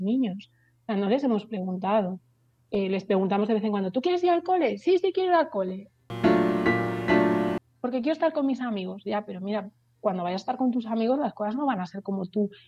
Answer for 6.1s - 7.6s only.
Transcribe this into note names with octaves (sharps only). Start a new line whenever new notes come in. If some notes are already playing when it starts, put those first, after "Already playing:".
Already playing: A#2 F#3
F#3 A3 D4 F4
A#2 B6
F#3 A3 D4 F4 B6